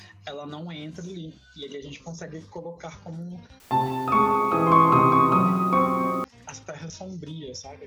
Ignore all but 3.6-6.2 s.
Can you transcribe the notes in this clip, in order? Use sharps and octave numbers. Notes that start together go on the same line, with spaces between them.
C3 A5
D#6
G#3 C#6
E3 D#6
C6
C#6
C3 D#6
C#6
F#3 D#6
C4 C#6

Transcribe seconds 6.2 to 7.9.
as terras sombrias, sabe?